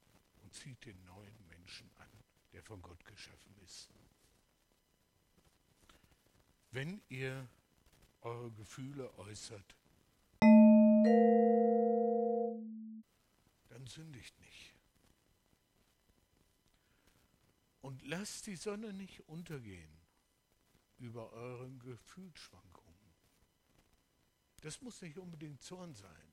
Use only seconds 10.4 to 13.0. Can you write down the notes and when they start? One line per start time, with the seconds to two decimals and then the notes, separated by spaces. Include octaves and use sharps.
10.42 A3 D#5
11.05 A#4 B4 F5